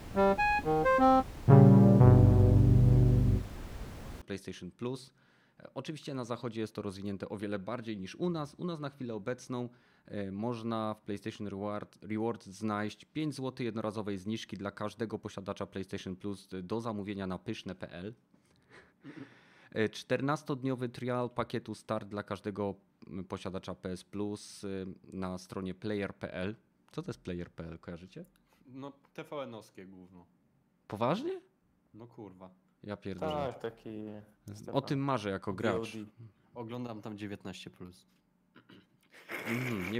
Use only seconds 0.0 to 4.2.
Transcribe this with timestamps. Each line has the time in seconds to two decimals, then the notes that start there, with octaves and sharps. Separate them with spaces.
0.16 G3
0.38 G#5
0.64 D#3
0.85 C5
0.99 C4
1.48 A#2 C#3 G3
2.00 G#1 G2 B2